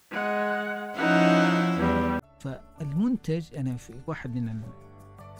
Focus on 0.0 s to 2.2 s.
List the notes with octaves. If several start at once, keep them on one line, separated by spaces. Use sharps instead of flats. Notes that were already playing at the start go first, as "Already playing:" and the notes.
G#3 F#5
F3 C#4 D#4 E4 F#5
E2 G3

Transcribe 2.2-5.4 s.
فالمنتج أنا في واحد من